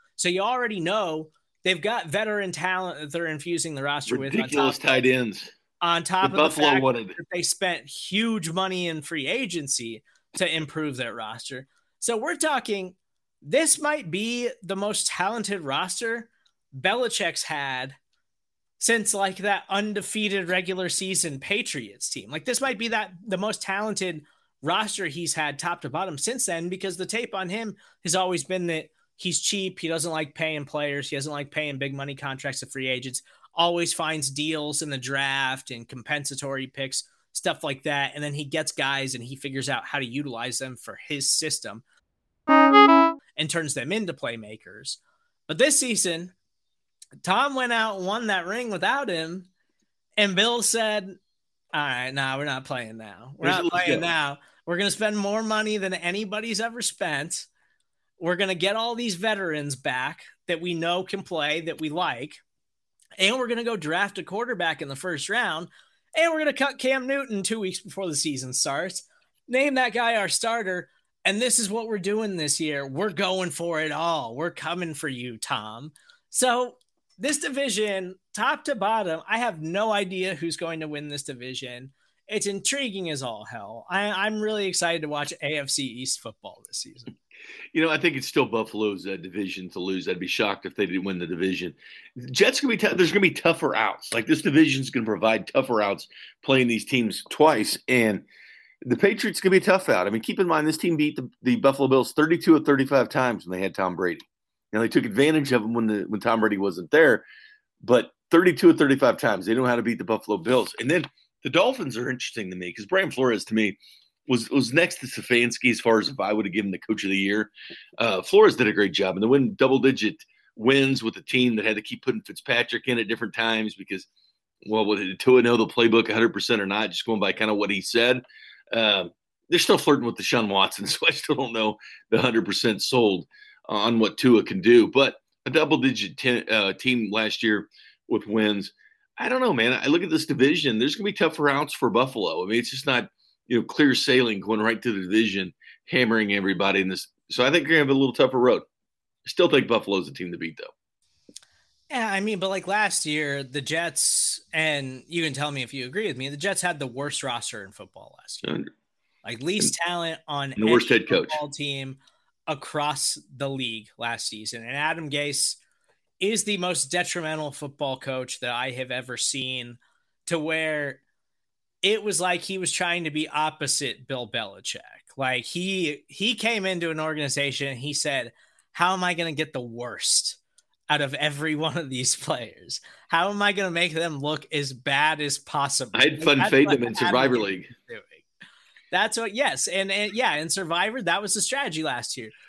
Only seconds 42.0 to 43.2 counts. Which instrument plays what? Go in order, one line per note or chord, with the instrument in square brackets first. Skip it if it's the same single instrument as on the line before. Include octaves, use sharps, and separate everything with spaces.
[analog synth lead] C#4 [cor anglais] D#4
[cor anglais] G#4
E4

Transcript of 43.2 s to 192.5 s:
and turns them into playmakers. But this season, Tom went out and won that ring without him and Bill said, All right, nah, we're not playing now. We're Where's not playing now. We're going to spend more money than anybody's ever spent. We're going to get all these veterans back that we know can play, that we like. And we're going to go draft a quarterback in the first round. And we're going to cut Cam Newton two weeks before the season starts. Name that guy our starter. And this is what we're doing this year. We're going for it all. We're coming for you, Tom. So this division, top to bottom, I have no idea who's going to win this division. It's intriguing as all hell. I, am really excited to watch AFC East football this season. You know, I think it's still Buffalo's uh, division to lose. I'd be shocked if they didn't win the division. Jets gonna be t- there's gonna be tougher outs. Like this division is gonna provide tougher outs playing these teams twice, and the Patriots gonna be tough out. I mean, keep in mind this team beat the, the Buffalo Bills 32 of 35 times when they had Tom Brady. Know, they took advantage of him when the when Tom Brady wasn't there, but 32 or 35 times they know how to beat the Buffalo Bills. And then the Dolphins are interesting to me because Brian Flores to me was was next to Stefanski as far as if I would have given the coach of the year. Uh, Flores did a great job, and the win double digit wins with a team that had to keep putting Fitzpatrick in at different times because, well, did Tua know the playbook 100 percent or not? Just going by kind of what he said. Uh, they're still flirting with Deshaun Watson, so I still don't know the 100 percent sold on what Tua can do. But a double digit ten, uh, team last year with wins. I don't know, man. I look at this division. There's going to be tougher routes for Buffalo. I mean, it's just not you know clear sailing going right to the division, hammering everybody in this. So I think you're going to have a little tougher road. I still think Buffalo's the team to beat, though. Yeah, I mean, but like last year, the Jets, and you can tell me if you agree with me, the Jets had the worst roster in football last year. Like least talent on the worst head coach team across the league last season. And Adam Gase is the most detrimental football coach that I have ever seen to where it was like he was trying to be opposite Bill Belichick. Like he he came into an organization and he said, "How am I going to get the worst out of every one of these players? How am I going to make them look as bad as possible?" I had fun fade them in Survivor League. Doing. That's what yes, and, and yeah, in Survivor that was the strategy last year.